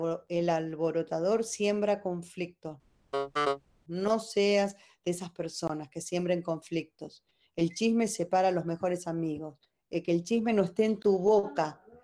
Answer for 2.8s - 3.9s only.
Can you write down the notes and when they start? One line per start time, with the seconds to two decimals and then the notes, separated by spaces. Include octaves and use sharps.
3.13 C#3
3.36 D3
3.46 C#3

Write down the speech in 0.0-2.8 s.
el, alborotador siembra conflictos.